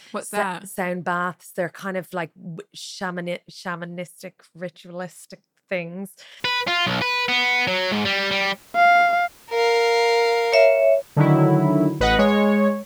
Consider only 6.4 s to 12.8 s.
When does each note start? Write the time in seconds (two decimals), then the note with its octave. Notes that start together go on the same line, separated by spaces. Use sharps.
6.45 B4
6.67 F4
6.87 B1
7.02 B4
7.29 B3
7.67 F#3
7.92 G#2
8.05 G3
8.31 G3
8.75 F5
9.50 A#4 F5
10.53 C#5 E5
11.16 D3 D#3 F#3 E4
12.00 A1 B4 D#5 F#5 F#6
12.18 G#3 C#5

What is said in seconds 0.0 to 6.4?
What's that? sound baths. They're kind of like shamanic, shamanistic, ritualistic things